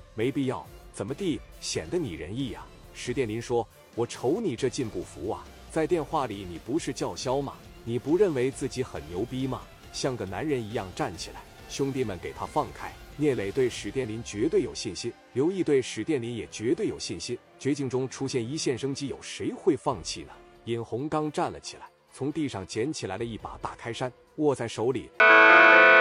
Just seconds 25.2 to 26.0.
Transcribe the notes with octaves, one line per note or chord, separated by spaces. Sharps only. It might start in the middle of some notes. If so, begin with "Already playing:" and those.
Already playing: A3 B3
A2
F3
F3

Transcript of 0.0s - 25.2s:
没必要，怎么地显得你仁义呀？”史殿林说。我瞅你这劲不服啊！在电话里你不是叫嚣吗？你不认为自己很牛逼吗？像个男人一样站起来！兄弟们，给他放开！聂磊对史殿林绝对有信心，刘毅对史殿林也绝对有信心。绝境中出现一线生机，有谁会放弃呢？尹洪刚站了起来，从地上捡起来了一把大开山，握在手里。